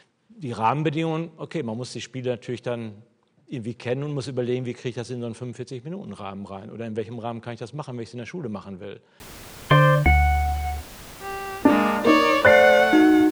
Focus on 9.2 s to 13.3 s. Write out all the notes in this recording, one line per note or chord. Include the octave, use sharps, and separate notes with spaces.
D3 C5 D5 C6
D2 F#5
G4
G#3 A#3 D4
A#3 D#4 C#5 D5
A3 C5 D5 F#5 F#6 A6 C7
D#4 F#4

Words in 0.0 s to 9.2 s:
Die Rahmenbedingungen, okay, man muss die Spiele natürlich dann irgendwie kennen und muss überlegen, wie kriege ich das in so einen 45-Minuten-Rahmen rein oder in welchem Rahmen kann ich das machen, wenn ich es in der Schule machen will.